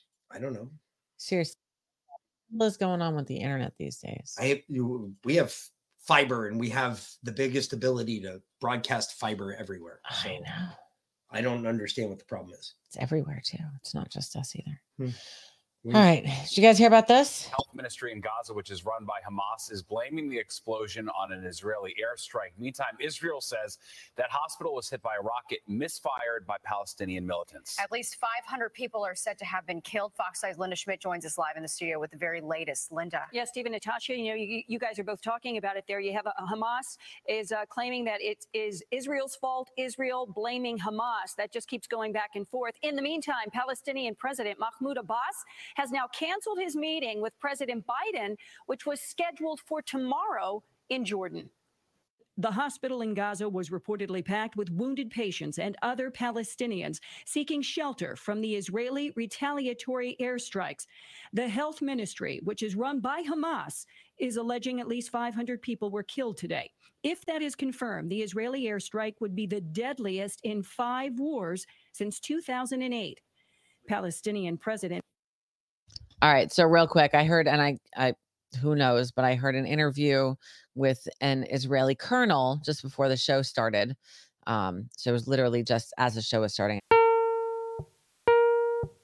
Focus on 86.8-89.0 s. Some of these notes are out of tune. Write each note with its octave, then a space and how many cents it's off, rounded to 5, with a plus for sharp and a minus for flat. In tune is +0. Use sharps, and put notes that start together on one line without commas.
A#4 -40
A#4 +15